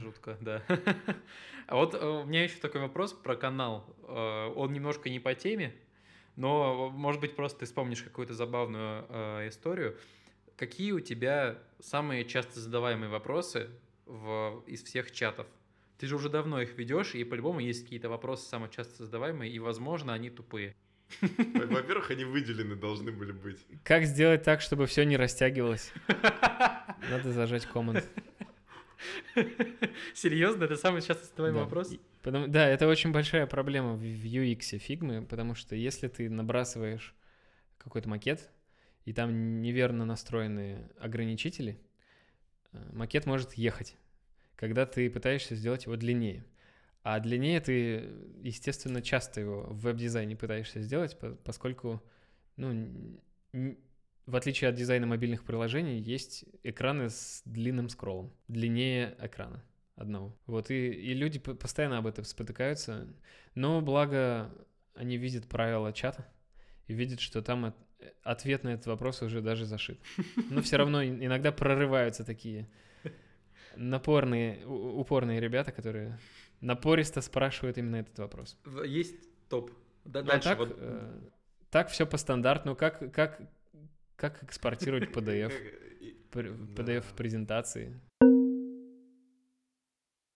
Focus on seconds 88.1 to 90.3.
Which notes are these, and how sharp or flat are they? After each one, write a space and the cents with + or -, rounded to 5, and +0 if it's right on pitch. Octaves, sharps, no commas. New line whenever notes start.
C4 -30 A#4 +25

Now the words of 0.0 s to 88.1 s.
жутко, да. А вот э, у меня еще такой вопрос про канал. Э, Он немножко не по теме, но, может быть, просто ты вспомнишь какую-то забавную э, историю. Какие у тебя самые часто задаваемые вопросы в, из всех чатов? Ты же уже давно их ведешь, и по-любому есть какие-то вопросы самые часто задаваемые, и, возможно, они тупые. Во- Во-первых, они выделены должны были быть. Как сделать так, чтобы все не растягивалось? Надо зажать команд. Серьезно? Это самый часто задаваемый Да. вопрос? Потому- да, это очень большая проблема в, в UX фигмы, потому что если ты набрасываешь какой-то макет, и там неверно настроены ограничители, э, макет может ехать, когда ты пытаешься сделать его длиннее. А длиннее ты, естественно, часто его в веб-дизайне пытаешься сделать, по- поскольку, ну, в отличие от дизайна мобильных приложений, есть экраны с длинным скроллом, длиннее экрана одного. Вот, и, и люди постоянно об этом спотыкаются, но благо они видят правила чата и видят, что там от- ответ на этот вопрос уже даже зашит. Но все равно ин- иногда прорываются такие напорные, упорные ребята, которые напористо спрашивают именно этот вопрос. Есть топ. Да, Ну, дальше так, вот э, так все по стандарту. Как, как, как экспортировать PDF? PDF презентации.